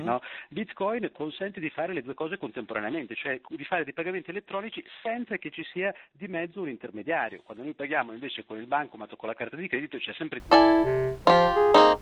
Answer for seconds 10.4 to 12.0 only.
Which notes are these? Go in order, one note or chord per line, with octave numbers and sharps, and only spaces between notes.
E4 A4 D5 G#5
C3
F3 F4 G4
G#4
A#3 C4 D#4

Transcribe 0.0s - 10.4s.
no? Bitcoin consente di fare le due cose contemporaneamente, cioè di fare dei pagamenti elettronici senza che ci sia di mezzo un intermediario. Quando noi paghiamo invece con il bancomat o con la carta di credito c'è sempre